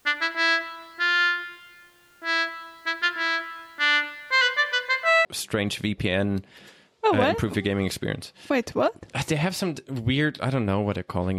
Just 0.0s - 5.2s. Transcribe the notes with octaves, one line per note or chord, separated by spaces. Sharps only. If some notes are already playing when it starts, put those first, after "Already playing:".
D4
E4
E4
F4
E4
E4
F4
E4
D4
C5
B4
D5
B4
C5
E5